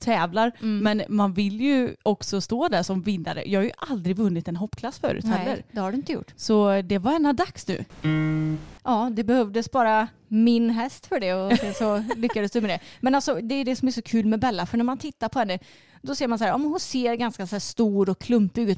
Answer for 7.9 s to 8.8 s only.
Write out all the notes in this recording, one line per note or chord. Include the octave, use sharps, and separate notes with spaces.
D#3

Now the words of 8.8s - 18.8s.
Ja, det behövdes bara min häst för det och sen så lyckades du med det. Men alltså det är det som är så kul med Bella för när man tittar på henne då ser man så här, ja, hon ser ganska så här stor och klumpig ut